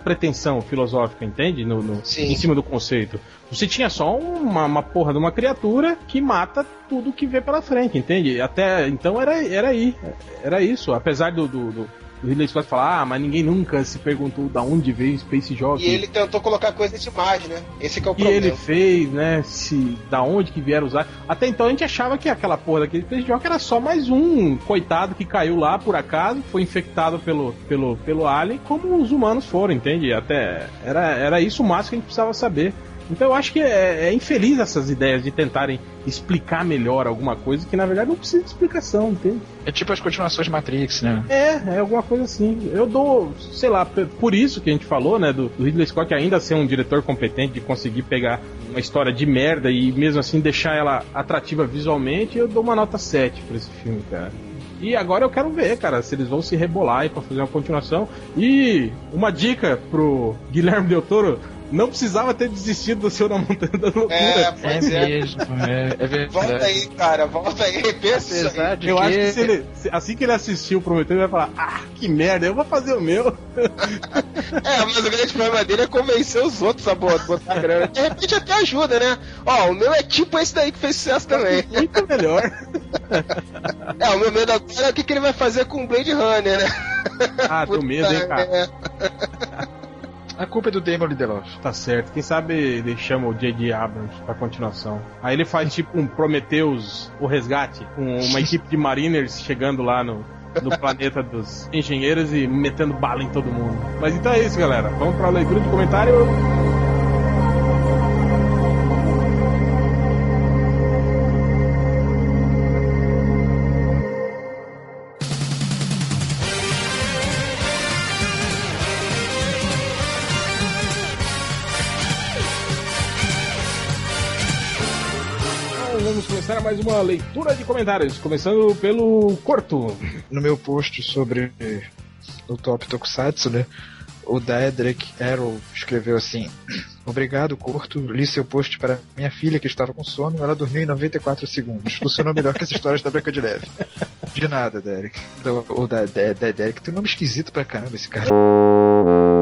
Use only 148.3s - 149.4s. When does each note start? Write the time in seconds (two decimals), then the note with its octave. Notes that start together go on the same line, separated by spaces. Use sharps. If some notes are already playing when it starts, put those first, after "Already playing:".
Already playing: G#2
149.03 F2